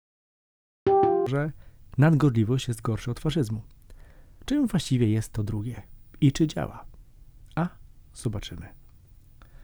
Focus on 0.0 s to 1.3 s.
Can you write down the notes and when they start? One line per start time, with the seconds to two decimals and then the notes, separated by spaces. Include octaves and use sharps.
0.87 G4
1.03 F4